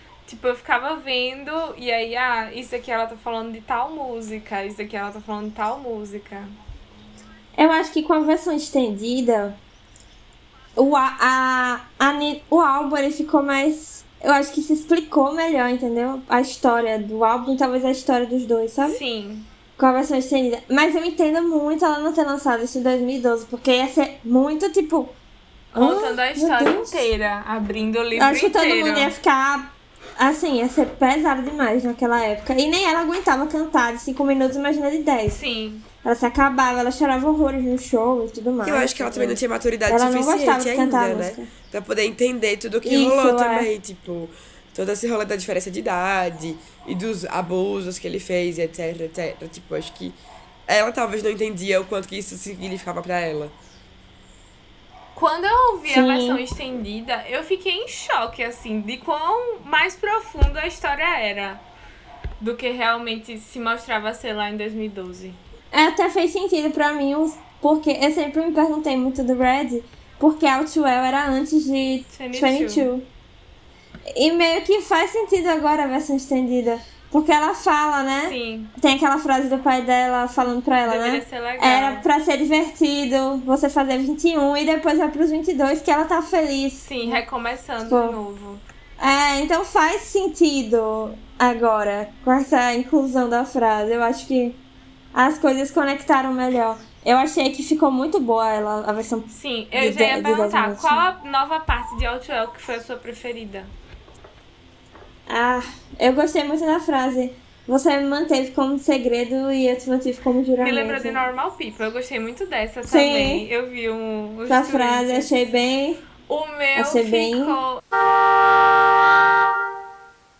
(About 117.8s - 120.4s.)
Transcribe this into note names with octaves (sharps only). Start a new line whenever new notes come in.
G4 A#4